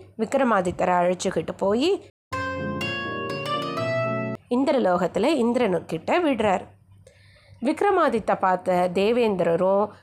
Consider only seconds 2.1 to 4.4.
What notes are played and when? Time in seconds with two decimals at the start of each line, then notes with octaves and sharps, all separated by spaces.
2.31 F#2 C5
2.56 D3 F3 G#3
2.81 A#2 C#5
3.05 G3 A#3 D#4
3.29 D3 C#5
3.46 D5
3.53 F3 A#3 C#4
3.62 D#5
3.77 B2 E5
4.02 F#3 A3 C#4